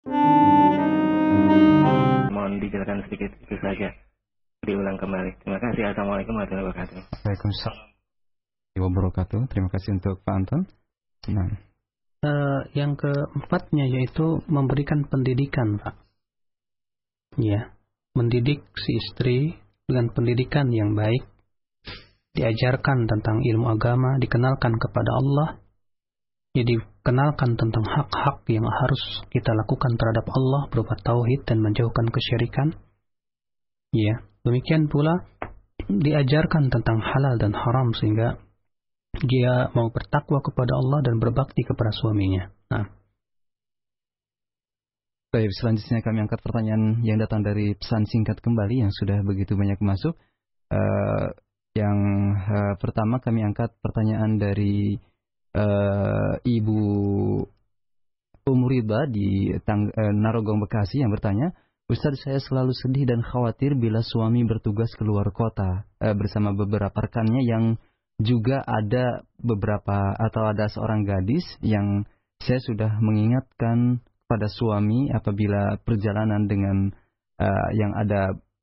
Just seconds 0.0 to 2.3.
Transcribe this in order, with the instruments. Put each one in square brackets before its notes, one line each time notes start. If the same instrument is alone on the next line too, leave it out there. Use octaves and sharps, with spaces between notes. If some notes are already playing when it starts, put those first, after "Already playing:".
[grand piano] C4 [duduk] D4
[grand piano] D#3
G2
F#3
[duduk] D4
[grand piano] C4 [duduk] D#4
[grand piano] F#3
C4
G2
[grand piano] F#3 [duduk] D#4
[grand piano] D2
[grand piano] C3 [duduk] C4
[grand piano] C3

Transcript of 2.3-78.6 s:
Mohon dijelaskan sedikit itu saja. Diulang kembali. Terima kasih. Assalamualaikum warahmatullahi wabarakatuh. Waalaikumsalam wabarakatuh. Terima kasih untuk Pak Anton. Nah. Uh, yang keempatnya yaitu memberikan pendidikan, Pak. Ya, mendidik si istri dengan pendidikan yang baik, diajarkan tentang ilmu agama, dikenalkan kepada Allah, jadi kenalkan tentang hak-hak yang harus kita lakukan terhadap Allah berupa tauhid dan menjauhkan kesyirikan. Ya, demikian pula diajarkan tentang halal dan haram sehingga dia mau bertakwa kepada Allah dan berbakti kepada suaminya. Nah. Baik, selanjutnya kami angkat pertanyaan yang datang dari pesan singkat kembali yang sudah begitu banyak masuk. Uh, yang uh, pertama kami angkat pertanyaan dari uh, Ibu Umrida di Tang uh, Narogong Bekasi yang bertanya, Ustaz saya selalu sedih dan khawatir bila suami bertugas keluar kota uh, bersama beberapa rekannya yang juga ada beberapa atau ada seorang gadis yang saya sudah mengingatkan pada suami apabila perjalanan dengan uh, yang ada